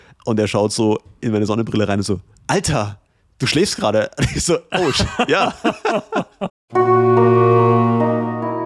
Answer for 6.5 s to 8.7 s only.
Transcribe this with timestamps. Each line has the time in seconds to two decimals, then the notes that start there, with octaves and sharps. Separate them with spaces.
6.75 A#2 F#4
7.17 A#3
7.59 A#3
8.00 D#4
8.42 E4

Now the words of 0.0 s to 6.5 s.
und er schaut so in meine Sonnenbrille rein und so, Alter, du schläfst gerade. Ich so, oh, ja.